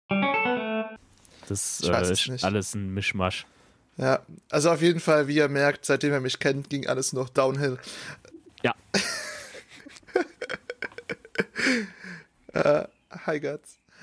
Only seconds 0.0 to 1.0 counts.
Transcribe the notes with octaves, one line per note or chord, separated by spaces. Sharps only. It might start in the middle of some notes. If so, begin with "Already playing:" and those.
G3
C#4
A4
B3
A3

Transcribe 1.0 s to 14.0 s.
Das äh, ist alles ein Mischmasch. Ja, also auf jeden Fall, wie ihr merkt, seitdem er mich kennt, ging alles noch downhill. Ja. äh, hi Guts.